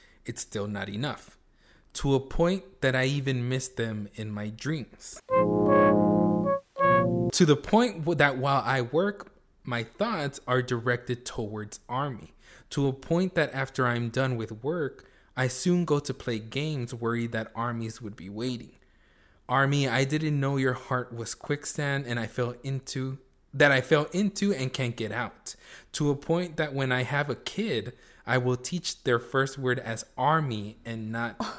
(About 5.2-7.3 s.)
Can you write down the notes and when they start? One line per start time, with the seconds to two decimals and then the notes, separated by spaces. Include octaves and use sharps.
5.30 A#1 G#2 F3 G#3 C5
5.68 C#5
6.43 C#5
6.80 C2 A#2 F3 C#5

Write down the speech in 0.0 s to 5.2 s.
it's still not enough. to a point that I even miss them in my dreams.